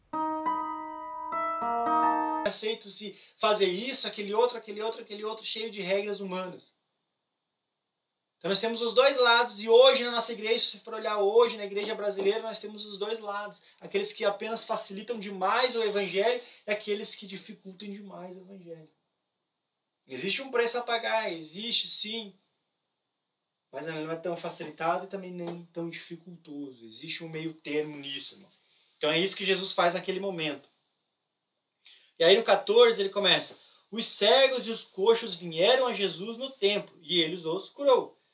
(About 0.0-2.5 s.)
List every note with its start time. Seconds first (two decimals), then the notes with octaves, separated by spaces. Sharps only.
0.13 D#4
0.46 B5
1.32 E5
1.61 A#3
1.86 D#4
2.03 A5